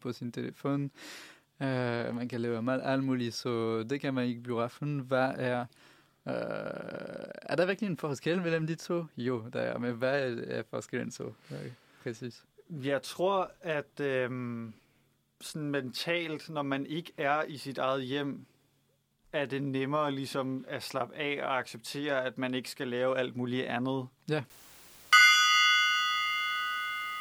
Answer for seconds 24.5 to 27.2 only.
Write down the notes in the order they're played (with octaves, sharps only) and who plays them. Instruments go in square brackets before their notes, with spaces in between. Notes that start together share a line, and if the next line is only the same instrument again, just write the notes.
[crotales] D#6 F#6 B6 C7 F#7